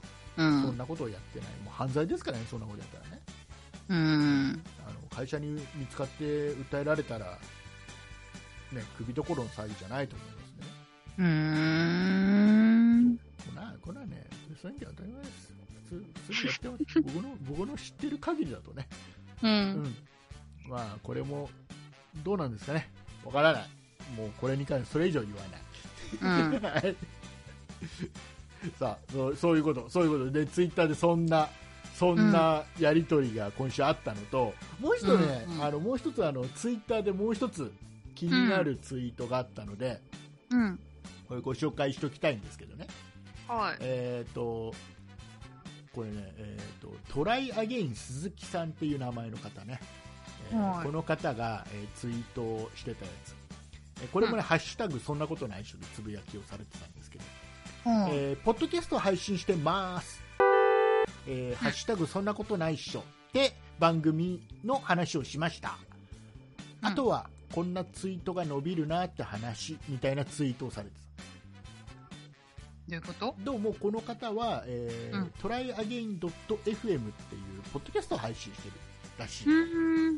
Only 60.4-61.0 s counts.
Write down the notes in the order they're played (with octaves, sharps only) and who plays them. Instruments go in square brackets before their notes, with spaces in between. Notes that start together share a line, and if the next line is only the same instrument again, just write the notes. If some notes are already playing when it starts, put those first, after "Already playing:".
Already playing: [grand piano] G4 B4
[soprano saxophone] A4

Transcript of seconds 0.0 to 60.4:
の、うん。そんなことをやってないもう犯罪ですからねそんなことやったらねうん。あの会社に見つかって訴えられたら、ね、首どころの騒ぎじゃないと思いますねうん。こんなこんなねそういう意味では当たり前です。普通普通にやってます。僕の僕の知ってる限りだとね。う。うん。ん、まあこれもどうなんですかね、わからない、もうこれに関してそれ以上言わない、うん。は いさあそうそういうこと、そういうこと。で、ツイッターでそんな、そんなやり取りが今週あったのと、もう一つね、うんうん。あのもう一つあの、ツイッターでもう一つ気になるツイートがあったので、うん。これご紹介しておきたいんですけどね、はい。えっ、と、これね、えー、とトライアゲイン鈴木さんっていう名前の方ね、えーはい。この方が、えーツイートをしてたやつ、えーこれもね、うん。ハッシュタグそんなことないっしょ。でつぶやきをされてたんですけど、うん。えーポッドキャストを配信してます、